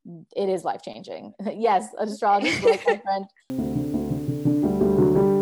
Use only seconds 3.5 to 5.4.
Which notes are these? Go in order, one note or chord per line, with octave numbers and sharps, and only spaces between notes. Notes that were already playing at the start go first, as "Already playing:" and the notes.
Already playing: C3 C4
D2
D3
D2
D3
D3
D3 D4
D2 G3 G4
D2 G3 G4
D3 F#3 F#4
D3 G3 G4